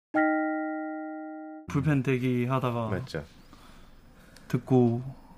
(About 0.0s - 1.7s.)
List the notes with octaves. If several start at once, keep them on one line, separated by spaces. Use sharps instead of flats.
D#4 D#5 G5 F6 A#6 B6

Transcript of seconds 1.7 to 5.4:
불펜 대기 하다가. 맞죠. 듣고